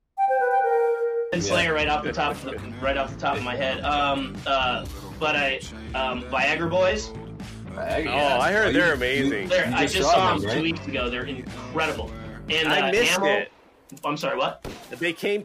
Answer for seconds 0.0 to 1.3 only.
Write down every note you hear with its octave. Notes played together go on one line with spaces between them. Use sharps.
G5
C5
B4
G5
A#4